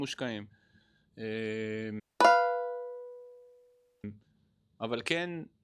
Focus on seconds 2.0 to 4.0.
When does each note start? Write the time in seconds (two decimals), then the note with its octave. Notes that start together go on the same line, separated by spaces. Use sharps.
2.20 B4 F5